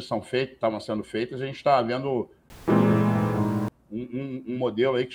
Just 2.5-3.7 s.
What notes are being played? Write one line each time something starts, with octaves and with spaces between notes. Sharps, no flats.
A#2 E3 G#3 C4
A#2
A2
G#2
G#2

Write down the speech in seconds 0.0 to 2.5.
são feitas, estavam sendo feitas, a gente está vendo